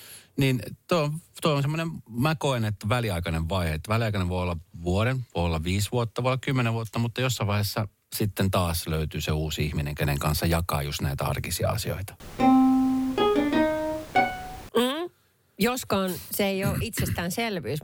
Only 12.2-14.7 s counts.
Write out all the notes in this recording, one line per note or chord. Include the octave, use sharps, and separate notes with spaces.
C4
G#4
D4
D#4
F#5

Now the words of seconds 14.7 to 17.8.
Mm. Joskaan se ei ole itsestäänselvyys.